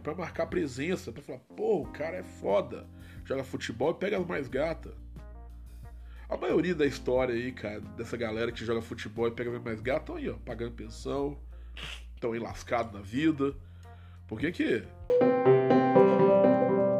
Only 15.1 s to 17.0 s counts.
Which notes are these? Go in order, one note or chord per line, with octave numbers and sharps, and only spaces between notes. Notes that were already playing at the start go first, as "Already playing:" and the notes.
Already playing: B4
C4
C3
C4
G3 C5
C5
G3
D5
C4 C5
C5
G3
D5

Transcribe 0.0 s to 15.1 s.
Para marcar presença, para falar, pô, o cara é foda. Joga futebol e pega as mais gatas. A maioria da história aí, cara, dessa galera que joga futebol e pega as mais estão aí, ó, pagando pensão, estão enlascados na vida. Por que que